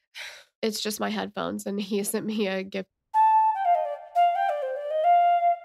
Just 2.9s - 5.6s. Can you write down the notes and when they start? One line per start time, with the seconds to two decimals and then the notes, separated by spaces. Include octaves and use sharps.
3.14 A5
3.55 G5
3.65 F5
3.75 D#5
3.85 D5
4.15 F5
4.35 G5
4.49 D5
4.62 C5
4.76 D5
4.91 D#5
5.04 F5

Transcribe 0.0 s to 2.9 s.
it's just my headphones. And he sent me a gift